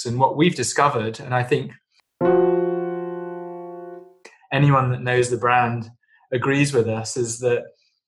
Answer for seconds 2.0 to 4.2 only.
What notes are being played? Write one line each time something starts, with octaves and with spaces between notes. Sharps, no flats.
F3 F#4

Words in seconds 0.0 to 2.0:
And what we've discovered, and I think